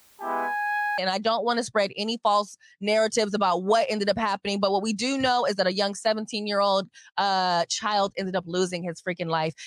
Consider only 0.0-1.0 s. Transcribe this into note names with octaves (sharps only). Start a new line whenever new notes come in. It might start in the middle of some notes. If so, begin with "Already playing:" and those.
G#3 B3 E4 G4 G#5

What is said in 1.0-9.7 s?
And I don't want to spread any false narratives about what ended up happening. But what we do know is that a young 17 year old, uh, child ended up losing his freaking life.